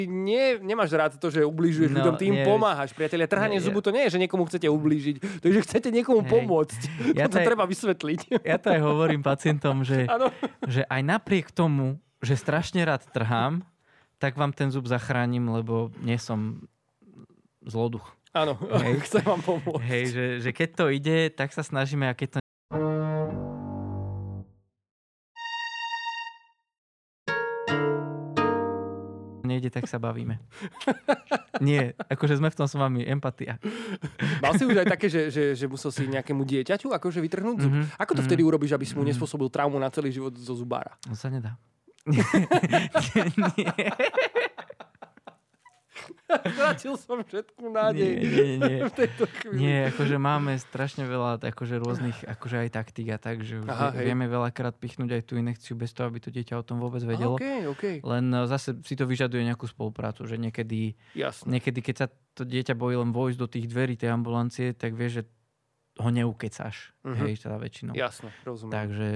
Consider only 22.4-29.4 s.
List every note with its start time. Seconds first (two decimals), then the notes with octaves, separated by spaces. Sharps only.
22.72 D#3
23.30 G1
25.35 A#5
27.28 A#4 C#5
27.67 D3 E4 F5 A#5
28.37 G2 A#3 D#4 D#5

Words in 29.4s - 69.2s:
nejde, tak sa bavíme. Nie, akože sme v tom s vami, empatia. Mal si už aj také, že, že, že musel si nejakému dieťaťu akože vytrhnúť zub? Mhm. Ako to vtedy urobíš, aby si mu nespôsobil traumu na celý život zo zubára? To sa nedá. Stratil som všetku nádej. Nie, nie, nie. V tejto chvíli. Nie, akože máme strašne veľa akože rôznych akože aj taktík a tak, že už Aha, hej. vieme veľakrát pichnúť aj tú inekciu bez toho, aby to dieťa o tom vôbec vedelo. OK, OK. Len e, zase si to vyžaduje nejakú spoluprácu, že niekedy, Jasne. niekedy keď sa to dieťa bojí len vojsť do tých dverí tej ambulancie, tak vieš, že ho neukecáš. Mhm. Hej, teda väčšinou. Jasne, rozumiem. Takže,